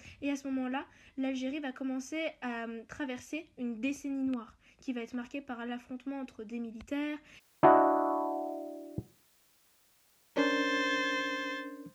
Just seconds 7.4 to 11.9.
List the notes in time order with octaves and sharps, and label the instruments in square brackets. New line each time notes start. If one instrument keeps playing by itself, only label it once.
[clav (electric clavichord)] D4 E4 F#4 D#5
[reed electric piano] C#4 D4 A#4 [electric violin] C5 A6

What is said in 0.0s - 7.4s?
et à ce moment-là, l'Algérie va commencer à euh, traverser une décennie noire, qui va être marquée par l'affrontement entre des militaires,